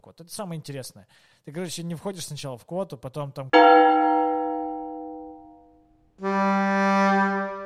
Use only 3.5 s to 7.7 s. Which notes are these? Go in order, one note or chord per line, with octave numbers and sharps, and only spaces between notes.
D#4 B4 F5 G5 A#5
G3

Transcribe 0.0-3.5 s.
код. Это самое интересное. Ты, короче, не входишь сначала в код, а потом там